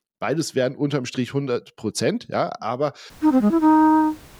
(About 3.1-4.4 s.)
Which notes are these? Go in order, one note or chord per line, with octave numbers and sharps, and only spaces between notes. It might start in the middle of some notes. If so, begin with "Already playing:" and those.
D#4
C4
G#3
E4
D#4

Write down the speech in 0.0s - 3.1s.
Beides wären unterm Strich 100 Prozent, ja, aber